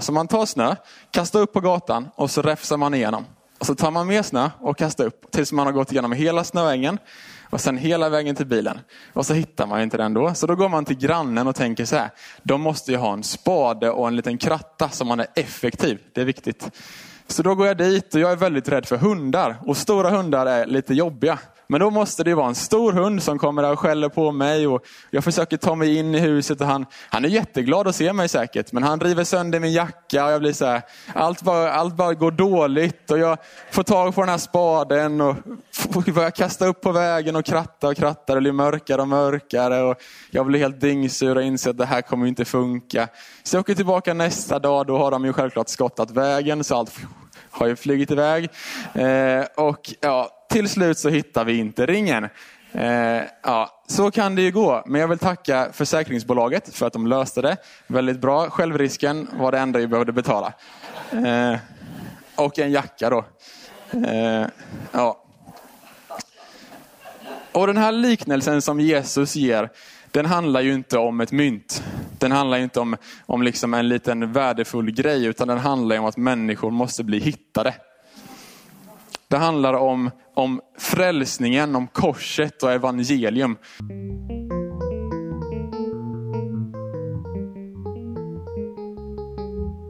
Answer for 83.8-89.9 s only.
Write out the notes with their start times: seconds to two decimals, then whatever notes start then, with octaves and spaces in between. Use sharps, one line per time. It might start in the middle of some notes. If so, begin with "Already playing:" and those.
Already playing: G#2
83.90 G3
84.10 C2
84.30 A#3
84.50 F3 C5
84.71 D#2
84.81 B4
84.91 A3
85.11 E3 B4
85.32 D#2
85.42 A#4
85.52 A3
85.72 A#3 A4
85.93 A#2
86.13 A#2
86.33 A3 A#4
86.54 A2
86.74 A2 C5
86.94 D#3 B4
87.14 F2
87.25 A#4
87.35 G3
87.56 G3
87.75 F#2
87.86 G#4
87.96 A#3
88.16 E3 A4
88.36 F2
88.47 A#4
88.57 G#3
88.77 G#3 G#4
88.97 C#2 G#4
89.18 C#2 G#4
89.38 G3 G#4
89.58 E2